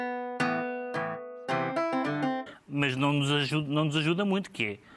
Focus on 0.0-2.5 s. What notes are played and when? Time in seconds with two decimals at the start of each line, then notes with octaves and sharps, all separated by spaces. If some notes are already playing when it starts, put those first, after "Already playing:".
Already playing: B3
0.40 A2 E3 B3
0.94 A2 E3
1.48 E2 C3 E3 C4
1.76 E4
1.92 C4
2.04 G2 D3 D4
2.22 C4